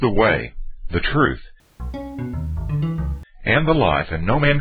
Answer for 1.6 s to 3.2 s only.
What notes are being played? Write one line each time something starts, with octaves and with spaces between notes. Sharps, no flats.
B1
C#4
B2
D#2
G#1
D3
E3
C#2